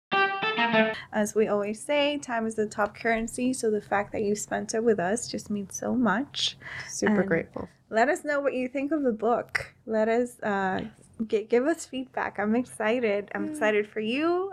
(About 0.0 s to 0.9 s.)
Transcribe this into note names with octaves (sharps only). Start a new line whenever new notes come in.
G4
A4
A#3
A3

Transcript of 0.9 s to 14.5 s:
As we always say, time is the top currency. So the fact that you spent it with us just means so much. Super And- grateful. Let us know what you think of the book. Let us uh, gi- give us feedback. I'm excited. I'm excited for you.